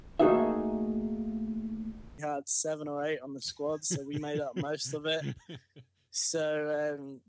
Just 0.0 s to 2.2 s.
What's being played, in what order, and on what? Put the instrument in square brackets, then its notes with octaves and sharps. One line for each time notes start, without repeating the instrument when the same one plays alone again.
[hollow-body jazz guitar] A3 A#3 D#4 F#4 G#4 E5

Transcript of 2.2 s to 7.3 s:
had seven or eight on the squad, so we made up most of it. So um,